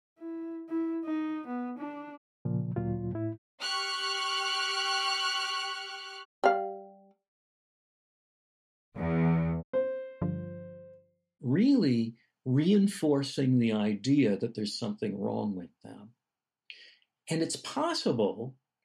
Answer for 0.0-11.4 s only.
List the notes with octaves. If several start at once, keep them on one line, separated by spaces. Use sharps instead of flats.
E4
E4
D#4
B3
D4
A#2 C#3 F3
D2 A#2 F#3 F4
A2 E4
G4 C#6 F6 F#6
G3 F5
E2
C5
G2 D3 F3